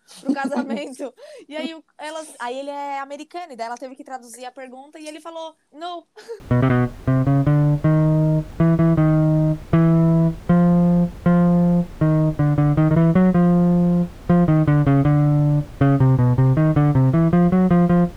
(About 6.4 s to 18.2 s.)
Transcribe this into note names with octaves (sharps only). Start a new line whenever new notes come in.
B2
C3
B2
C3
C#3
D3
D#3
E3
E3
D#3
E3
F3
F3
D#3
D3
D3
D#3
D#3
E3
F#3
F3
F3
D#3
D3
C#3
D3
C#3
C3
B2
C3
D#3
D3
C3
E3
F3
F#3
F3
F3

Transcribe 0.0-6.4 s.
pro casamento?" e aí ela aí ele é americano e daí ela teve que traduzir a pergunta e ele falou: "Não".